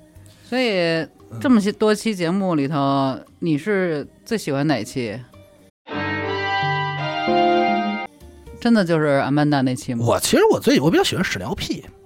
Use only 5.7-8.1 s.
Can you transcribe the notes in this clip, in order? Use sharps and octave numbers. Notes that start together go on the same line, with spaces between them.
G2 D3 D#4
G4 B5
D3
D#4 F5 G5
A3 F4 C5
G#3